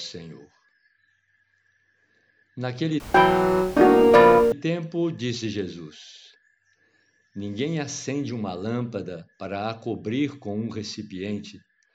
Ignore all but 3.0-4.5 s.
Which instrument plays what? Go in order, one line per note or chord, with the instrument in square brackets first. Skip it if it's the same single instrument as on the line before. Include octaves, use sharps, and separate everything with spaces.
[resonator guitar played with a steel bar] B2 E3 [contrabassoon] F#3 [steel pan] G5
[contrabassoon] E1 [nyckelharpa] A#3 A#4 [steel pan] D4 F#4 [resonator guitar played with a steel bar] D#4
[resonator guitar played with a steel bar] C#3 B3 F4 [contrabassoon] F3 [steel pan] D5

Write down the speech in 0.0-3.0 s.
Senhor. Naquele